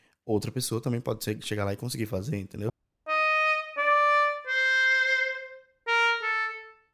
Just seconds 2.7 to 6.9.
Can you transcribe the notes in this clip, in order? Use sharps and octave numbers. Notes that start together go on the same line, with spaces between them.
D#5
D5
C5
A#4
A4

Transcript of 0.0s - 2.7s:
outra pessoa também pode chegar lá e conseguir fazer, entendeu?